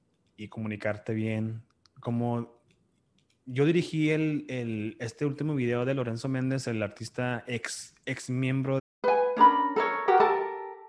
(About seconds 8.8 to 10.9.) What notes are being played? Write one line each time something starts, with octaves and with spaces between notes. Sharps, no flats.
B4 G#5
C#4 D4 A#4 B5
A4 A#4 C#5
F#4 G4 A#4
G4 A4 A#4 A5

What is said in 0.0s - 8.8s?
y comunicarte bien. Como yo dirigí el, el, este último video de Lorenzo Méndez, el artista ex, ex miembro